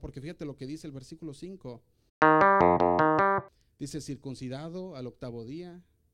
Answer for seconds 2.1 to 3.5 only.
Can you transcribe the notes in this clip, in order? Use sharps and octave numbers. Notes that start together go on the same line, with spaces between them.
D#3
G3
F2
F2
D#3
G3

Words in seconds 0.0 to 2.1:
Porque fíjate lo que dice el versículo 5.